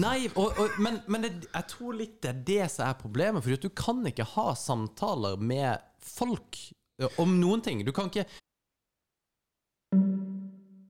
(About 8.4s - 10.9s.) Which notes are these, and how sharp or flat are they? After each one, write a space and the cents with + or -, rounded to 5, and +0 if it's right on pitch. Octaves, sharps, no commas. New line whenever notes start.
G3 -35